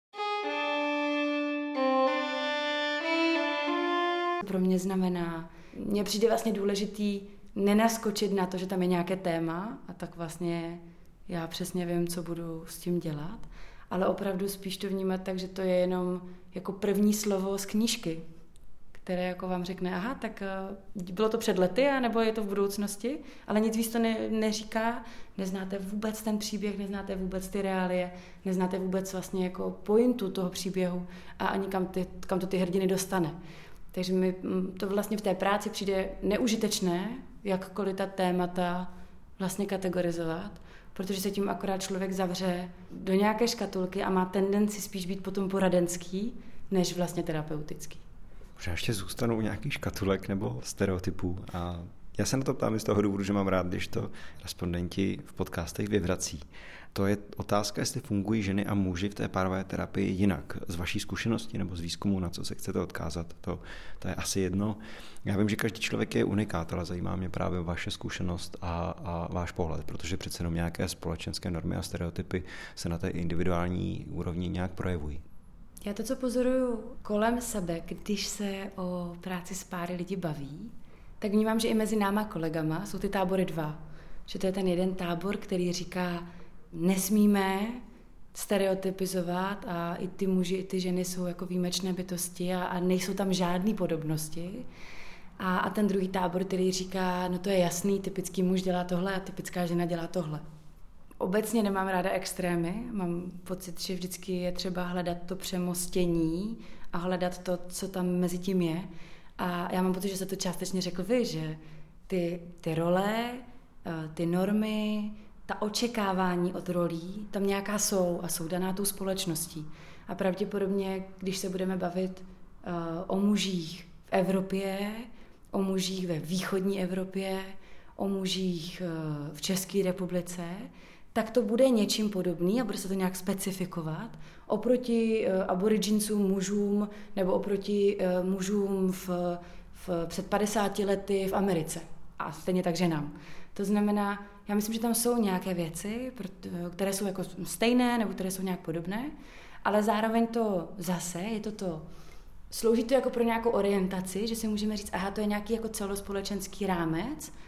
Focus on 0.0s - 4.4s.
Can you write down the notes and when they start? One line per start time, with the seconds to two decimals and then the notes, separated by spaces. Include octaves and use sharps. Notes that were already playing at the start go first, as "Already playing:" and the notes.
0.14 G#4
0.46 D4
1.75 C4
2.07 D4
3.03 E4
3.35 D4
3.67 F4